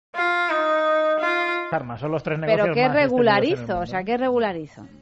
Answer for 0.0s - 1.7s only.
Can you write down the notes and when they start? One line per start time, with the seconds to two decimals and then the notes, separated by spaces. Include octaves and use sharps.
0.16 F4
0.50 D#4
1.20 F4